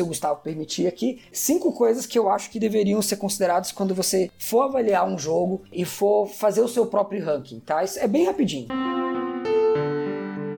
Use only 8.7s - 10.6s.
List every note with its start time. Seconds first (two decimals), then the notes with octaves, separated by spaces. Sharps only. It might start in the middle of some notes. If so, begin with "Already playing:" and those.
Already playing: B3 C4
8.85 F4
9.15 B3
9.45 A4
9.75 D3
10.06 G3
10.37 D3